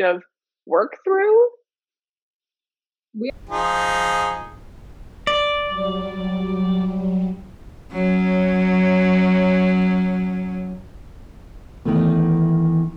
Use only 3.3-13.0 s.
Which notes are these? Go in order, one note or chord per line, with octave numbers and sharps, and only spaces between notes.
F3 D#4 G#4
D5
F#3 G3
F#3 C#4
D#3 E3 A3 B3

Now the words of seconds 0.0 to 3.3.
of work through? We